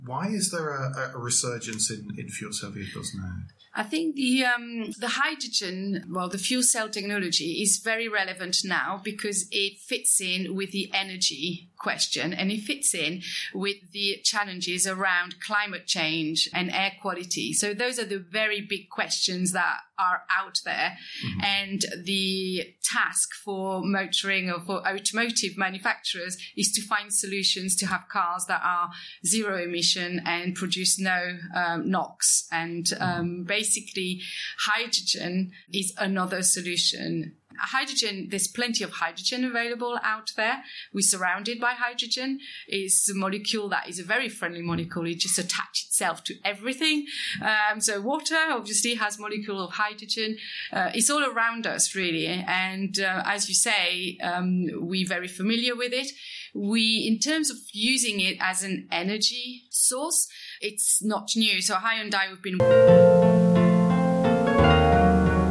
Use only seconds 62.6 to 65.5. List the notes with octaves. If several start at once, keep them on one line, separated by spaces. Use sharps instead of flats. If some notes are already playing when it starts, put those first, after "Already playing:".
Already playing: A#2 A3 C5
A#4
F3 A4
A3
A3 F4
C4
A#3 A4
C#5
D#2
F5
D#5
F#3
F#3